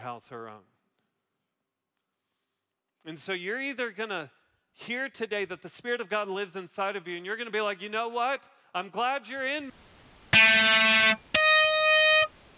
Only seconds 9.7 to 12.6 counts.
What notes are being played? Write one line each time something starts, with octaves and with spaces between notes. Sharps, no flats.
A3
D#5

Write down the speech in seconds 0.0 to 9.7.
house her own. And so you're either going to hear today that the Spirit of God lives inside of you, and you're going to be like, you know what? I'm glad you're in